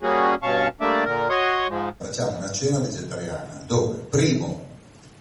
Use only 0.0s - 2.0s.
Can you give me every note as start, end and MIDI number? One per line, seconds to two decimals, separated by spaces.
0.02 0.35 55
0.02 0.35 58
0.02 0.35 61
0.02 0.35 66
0.02 0.35 68
0.43 0.68 43
0.43 0.68 47
0.43 0.68 61
0.43 0.68 77
0.43 0.68 81
0.43 0.68 85
0.81 1.04 55
0.81 1.04 57
0.81 1.04 58
0.81 1.04 62
0.81 1.04 74
0.81 1.04 76
1.05 1.28 46
1.05 1.28 50
1.05 1.28 70
1.30 1.67 66
1.30 1.67 73
1.30 1.67 75
1.30 1.67 84
1.30 1.67 85
1.30 1.67 87
1.68 1.89 44
1.68 1.89 53
1.68 1.89 56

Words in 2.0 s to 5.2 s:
facciamo una cena vegetariana dove, primo,